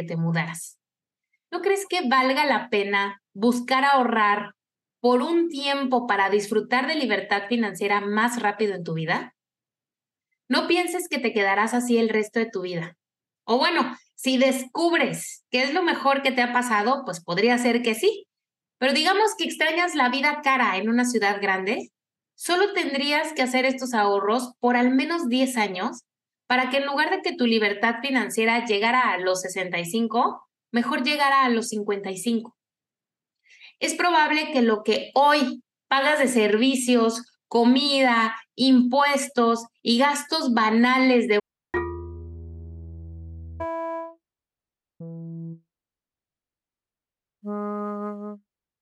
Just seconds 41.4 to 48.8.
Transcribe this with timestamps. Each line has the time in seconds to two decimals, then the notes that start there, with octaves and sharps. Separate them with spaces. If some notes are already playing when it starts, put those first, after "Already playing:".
41.74 E2 F4 G#4 A4
43.60 E4
45.00 E3
47.43 G#3